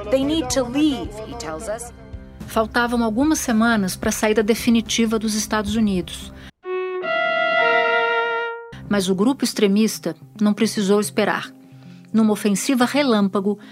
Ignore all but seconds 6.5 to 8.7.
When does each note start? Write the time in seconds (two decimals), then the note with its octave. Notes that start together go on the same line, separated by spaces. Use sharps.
6.65 F#4
7.05 E5 F5
7.60 A#4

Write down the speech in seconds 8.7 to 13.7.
mas o grupo extremista não precisou esperar numa ofensiva relâmpago,